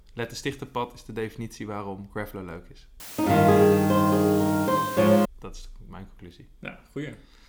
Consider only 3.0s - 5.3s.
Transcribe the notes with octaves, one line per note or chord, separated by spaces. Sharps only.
D#4
G2 D#3 F4
G#4
C5
G#4
A#4
C5
G#2 F3 C#5